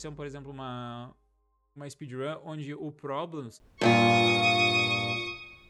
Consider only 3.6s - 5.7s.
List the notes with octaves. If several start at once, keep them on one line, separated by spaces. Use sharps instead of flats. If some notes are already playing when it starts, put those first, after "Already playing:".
G2 A#2 F4 C#6 D#6